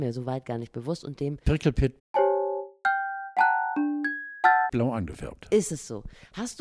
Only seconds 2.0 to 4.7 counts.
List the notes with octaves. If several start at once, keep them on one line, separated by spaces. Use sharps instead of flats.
G4 C5 C#5 G#5 A5
G5 F6 G6
F#5 G5 A5 A#5 F#6
D4
G#6
F#5 A5 E6 F6 G6 A6